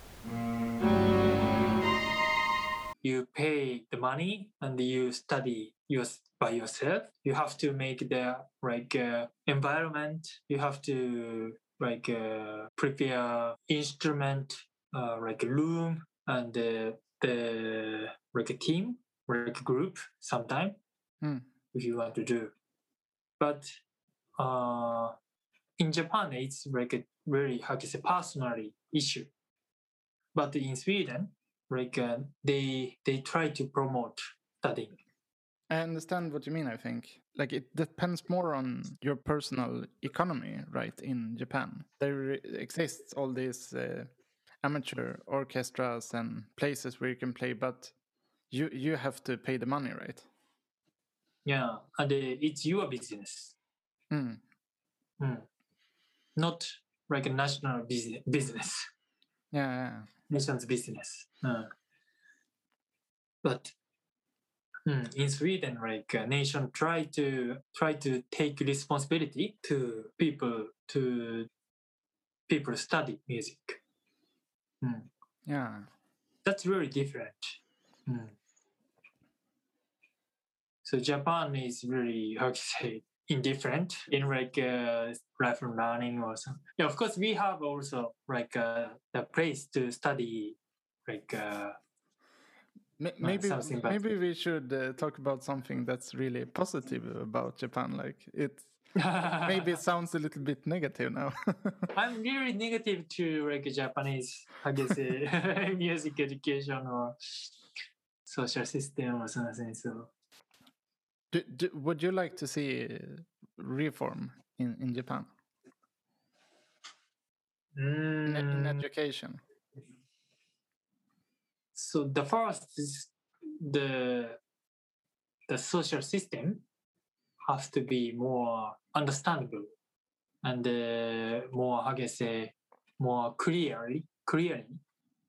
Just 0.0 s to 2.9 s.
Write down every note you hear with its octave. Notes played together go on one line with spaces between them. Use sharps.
A#2
G1 C#2 A2 F#3 G3
D#5 A#5 C6